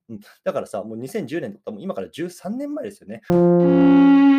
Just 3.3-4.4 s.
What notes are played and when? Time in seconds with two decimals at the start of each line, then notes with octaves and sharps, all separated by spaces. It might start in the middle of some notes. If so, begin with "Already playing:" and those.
Already playing: F3
3.66 C#4